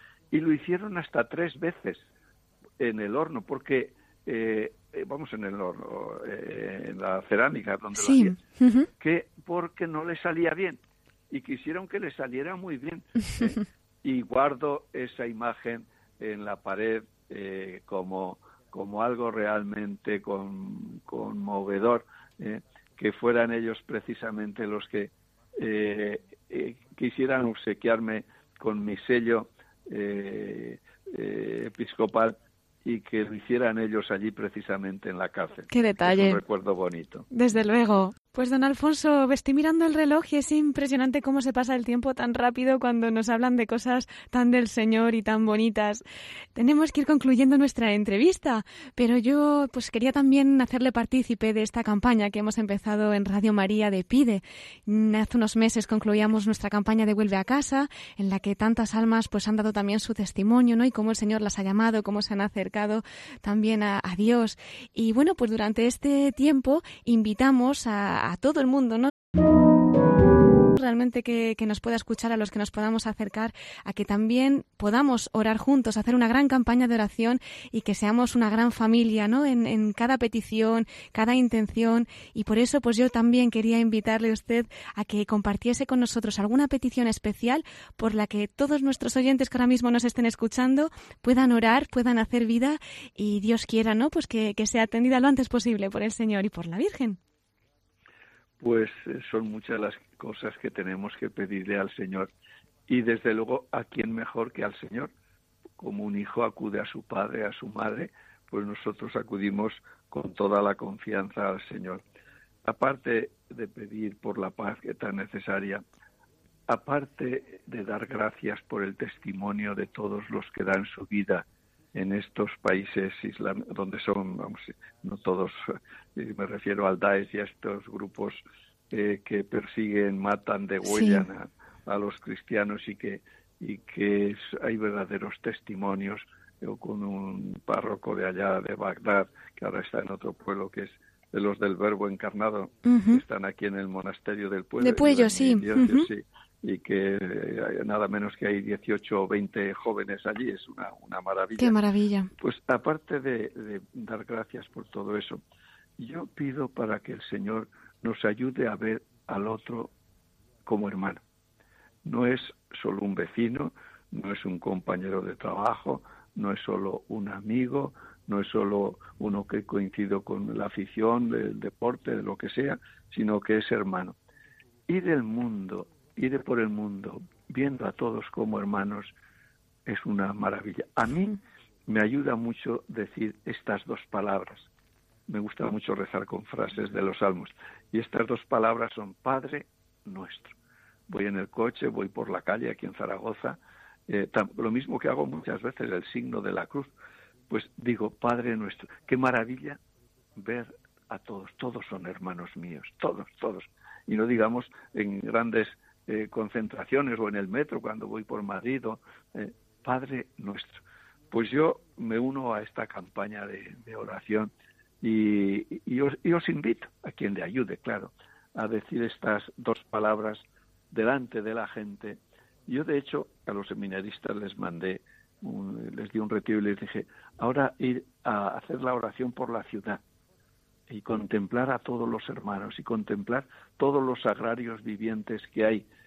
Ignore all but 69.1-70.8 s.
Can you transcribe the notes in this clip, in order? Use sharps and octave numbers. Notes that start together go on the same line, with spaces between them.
F3 D#4 E4 D#5
B3 D#4
D#3 E3 G3 C#4 B4 C#5
C3 F3 B3 C4 G4 B4
D3 G#3 A#3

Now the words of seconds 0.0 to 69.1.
y lo hicieron hasta tres veces en el horno, porque eh, eh, vamos en el horno, eh, en la cerámica donde lo hacían, que porque no le salía bien y quisieron que le saliera muy bien. y guardo esa imagen en la pared como, como algo realmente con, conmovedor, que fueran ellos precisamente los que quisieran obsequiarme con mi sello eh, eh, episcopal y que lo hicieran ellos allí precisamente en la cárcel. Qué detalle. un recuerdo bonito. Desde luego. Pues don Alfonso, estoy mirando el reloj y es impresionante cómo se pasa el tiempo tan rápido cuando nos hablan de cosas tan del Señor y tan bonitas. Tenemos que ir concluyendo nuestra entrevista, pero yo pues quería también hacerle partícipe de esta campaña que hemos empezado en Radio María de Pide. Hace unos meses concluíamos nuestra campaña de Vuelve a casa, en la que tantas almas pues han dado también su testimonio, ¿no? Y cómo el Señor las ha llamado, cómo se han acercado también a, a Dios. Y bueno, pues durante este tiempo invitamos a a todo el mundo, ¿no?